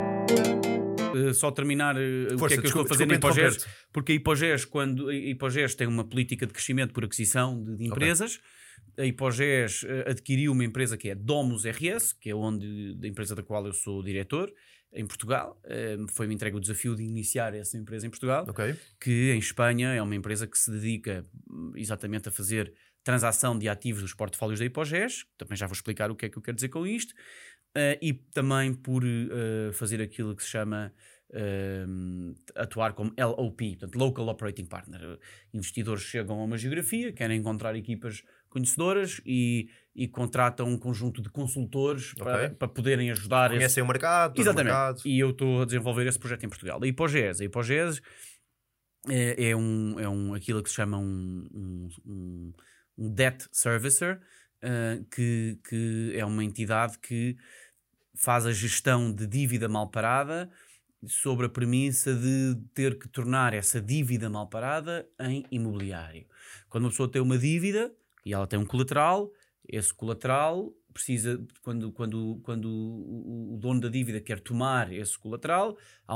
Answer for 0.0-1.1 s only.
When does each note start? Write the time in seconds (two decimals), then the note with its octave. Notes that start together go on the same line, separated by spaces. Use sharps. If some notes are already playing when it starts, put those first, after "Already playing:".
Already playing: A2 E3 G3
0.28 A#3
0.36 A3
0.44 A#3
0.63 A#3
0.98 F3 A3